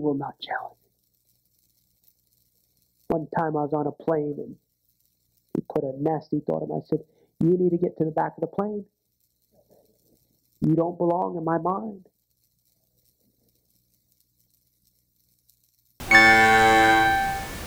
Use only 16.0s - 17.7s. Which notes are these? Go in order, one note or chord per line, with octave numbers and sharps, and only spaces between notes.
A2 G5 A6 C#7